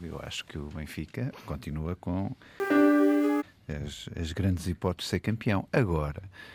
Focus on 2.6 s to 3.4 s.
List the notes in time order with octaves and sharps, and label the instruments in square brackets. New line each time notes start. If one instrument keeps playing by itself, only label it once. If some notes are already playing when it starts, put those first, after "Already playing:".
Already playing: [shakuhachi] G4
[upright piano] D4
[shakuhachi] G#4